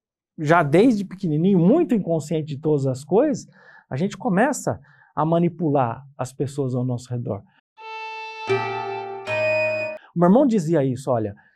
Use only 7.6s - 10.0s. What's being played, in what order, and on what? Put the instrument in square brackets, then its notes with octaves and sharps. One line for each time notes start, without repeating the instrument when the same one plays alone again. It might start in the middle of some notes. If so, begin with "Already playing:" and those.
[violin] A4
[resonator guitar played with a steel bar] A#2 G4
[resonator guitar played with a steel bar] A2 [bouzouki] D#4 B4 D5 [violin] D#7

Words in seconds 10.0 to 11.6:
O meu irmão dizia isso: olha,